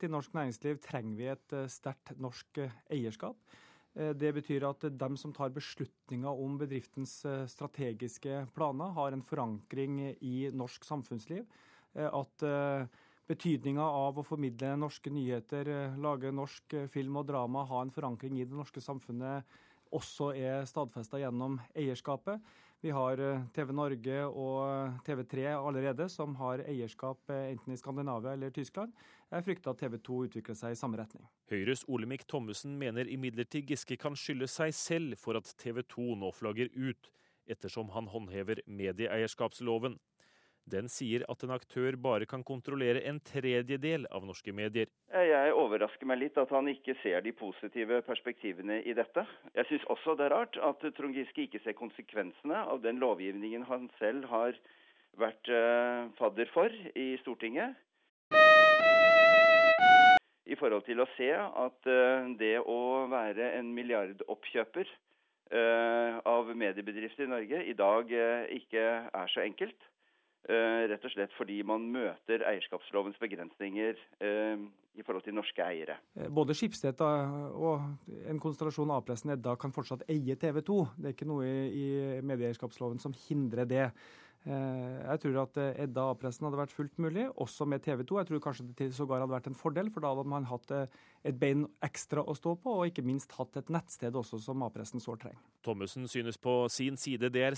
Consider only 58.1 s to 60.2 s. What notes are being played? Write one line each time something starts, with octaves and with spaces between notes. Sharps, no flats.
D#5
E5
F#5